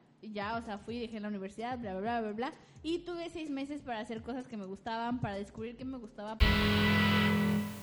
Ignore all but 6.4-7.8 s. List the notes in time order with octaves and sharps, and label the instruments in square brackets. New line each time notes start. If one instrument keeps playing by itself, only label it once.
[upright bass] G2 [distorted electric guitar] C#3 E4 [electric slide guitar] E3 G#3 [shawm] B4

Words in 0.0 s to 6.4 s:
y ya, o sea, fui, dejé la universidad, bla, bla, bla, bla, bla. Y tuve seis meses para hacer cosas que me gustaban, para descubrir qué me gustaba,